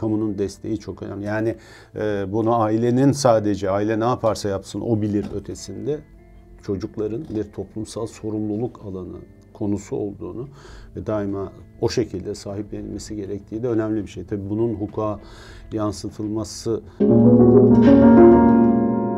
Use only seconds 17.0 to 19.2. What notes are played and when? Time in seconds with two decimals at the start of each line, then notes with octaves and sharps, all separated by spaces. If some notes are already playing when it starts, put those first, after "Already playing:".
Already playing: G#3 C#4 F#4
17.09 A#2
17.24 B3
17.39 F#4
17.55 G#3
17.71 A#3
17.86 C#4
18.02 A#3
18.17 F4
18.32 A#3